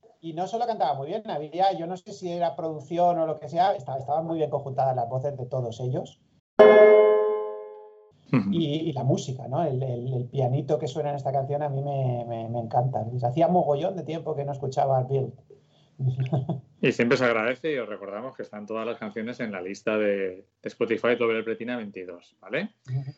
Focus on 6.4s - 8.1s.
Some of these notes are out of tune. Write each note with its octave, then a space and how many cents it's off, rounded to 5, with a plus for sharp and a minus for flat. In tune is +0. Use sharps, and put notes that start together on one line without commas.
G#4 +45 C5 +0 D#5 +25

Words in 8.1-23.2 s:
Hmm. y, y la música, ¿no? El, el- el pianito que suena en esta canción a mí me, me- me encanta. Hacía mogollón de tiempo que no escuchaba a Bill. Y siempre se agradece y os recordamos que están todas las canciones en la lista de, de Spotify Doble Pletina 22, ¿vale?